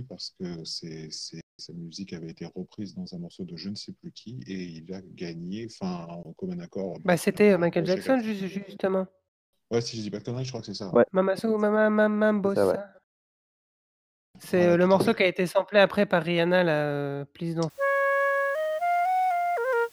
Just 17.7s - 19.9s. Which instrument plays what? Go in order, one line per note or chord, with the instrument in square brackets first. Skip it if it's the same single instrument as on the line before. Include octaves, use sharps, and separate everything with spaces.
[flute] C#5
D#5
F5
F#5
F5
A#4
C5
A#4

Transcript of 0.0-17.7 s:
parce que c'est, sa musique avait été reprise dans un morceau de je ne sais plus qui et il a gagné, enfin en commun accord. Bah, c'était Michael Jackson, justement. Ouais, si je dis pas de conneries, je crois que c'est ça. Ouais. Mamasu, mama, mama, mambosa. C'est ça, ouais. C'est Ouais, euh, le morceau qui a été samplé après par Rihanna, là, euh, Please Don't